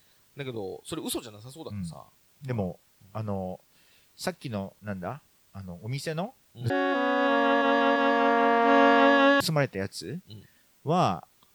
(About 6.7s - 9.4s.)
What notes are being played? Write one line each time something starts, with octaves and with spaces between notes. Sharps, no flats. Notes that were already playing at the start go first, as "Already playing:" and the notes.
Already playing: C#4 F#4
B3
A#3
A#3
A#3
C#4